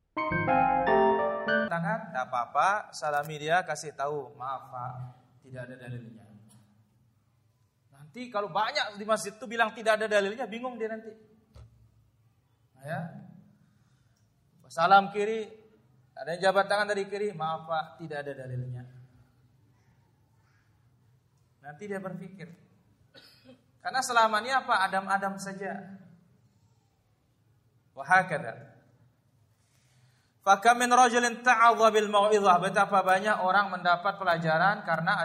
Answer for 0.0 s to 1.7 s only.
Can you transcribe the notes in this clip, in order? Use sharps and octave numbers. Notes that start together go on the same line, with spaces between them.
D#4 C6 C#7
G#1 F3 G6
C4 F5 G#5
A3 G4 A#5 A6
D5
A3 D5 F#6 G6